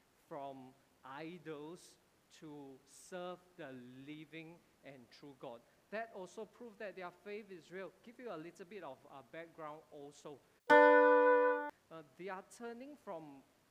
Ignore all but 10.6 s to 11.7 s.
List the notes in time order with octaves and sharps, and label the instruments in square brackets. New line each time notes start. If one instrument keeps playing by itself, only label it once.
[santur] D4 [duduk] B4